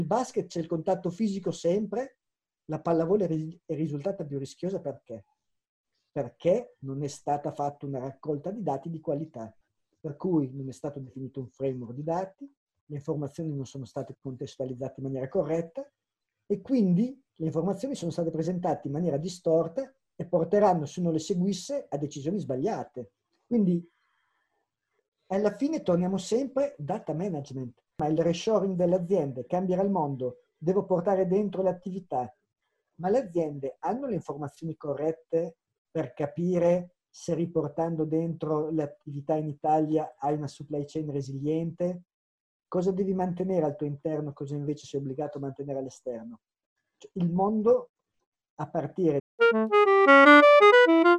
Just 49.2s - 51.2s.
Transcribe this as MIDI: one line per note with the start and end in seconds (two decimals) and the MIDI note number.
49.41 49.48 70
49.52 49.65 57
49.71 49.83 68
49.86 50.03 67
50.07 50.22 61
50.26 50.41 62
50.42 50.56 74
50.61 50.70 68
50.73 50.86 71
50.87 51.01 64
51.04 51.13 65